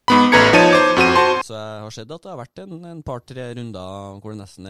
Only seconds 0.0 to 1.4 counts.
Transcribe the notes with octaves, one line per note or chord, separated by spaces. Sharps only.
G#2 B3 B5
A1 A3 B4 A#5 G#6 C#7
F3 D#4 C#5 A5 D#7
C5 D6
F2 F#4 C5 D#7
F#4 C5 A5 C6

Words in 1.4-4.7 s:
Så jeg har sett at det har vært en, en par-tre runder hvor det nesten